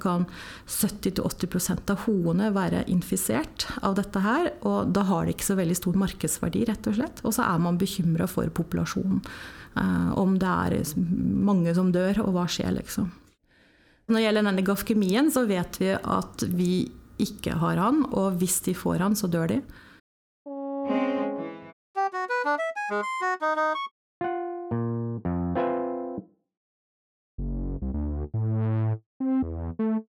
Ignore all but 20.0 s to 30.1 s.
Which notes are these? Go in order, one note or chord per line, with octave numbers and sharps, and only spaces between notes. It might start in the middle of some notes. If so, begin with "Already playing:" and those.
C#4
G#3 C4
E3
G4
F#4
B4
D4
E5
G#5
G#3
C6
F#4
D#4
D#4
C#6
F4 F#5
A#2
F2
C4 F4 B4 E5 G#5
F#1
C2
D2
A2
C4
E2
A3